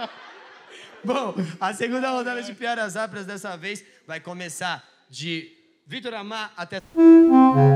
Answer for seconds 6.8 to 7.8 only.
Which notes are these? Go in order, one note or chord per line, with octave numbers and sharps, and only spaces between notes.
E4
C4
C#3